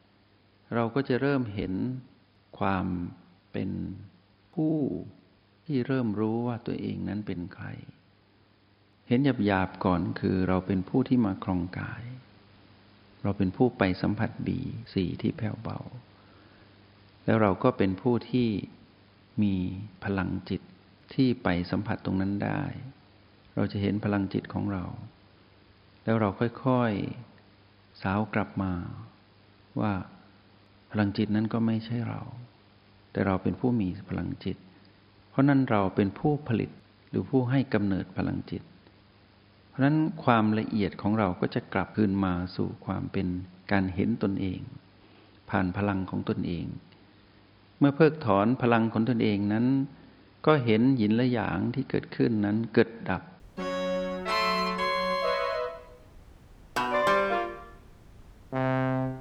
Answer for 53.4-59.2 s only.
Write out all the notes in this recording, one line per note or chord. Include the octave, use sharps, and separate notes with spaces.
F#3 C#4 C#5
A3 E5 C6
C#5 C6
B4 D#5 E5
B2
C5 D5
G3
A#3 F4
C3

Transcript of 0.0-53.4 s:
เราก็จะเริ่มเห็นความเป็นผู้ที่เริ่มรู้ว่าตัวเองนั้นเป็นใครเห็นหยาบๆก่อนคือเราเป็นผู้ที่มาครองกายเราเป็นผู้ไปสัมผัสบีสีที่แผ่วเบาแล้วเราก็เป็นผู้ที่มีพลังจิตที่ไปสัมผัสตรงนั้นได้เราจะเห็นพลังจิตของเราแล้วเราค่อยๆสาวกลับมาว่าพลังจิตนั้นก็ไม่ใช่เราแต่เราเป็นผู้มีพลังจิตเพราะนั้นเราเป็นผู้ผลิตหรือผู้ให้กำเนิดพลังจิตเพราะนั้นความละเอียดของเราก็จะกลับคืนมาสู่ความเป็นการเห็นตนเองผ่านพลังของตนเองเมื่อเพิกถอนพลังของตนเองนั้นก็เห็นหยินละหยางที่เกิดขึ้นนั้นเกิดดับ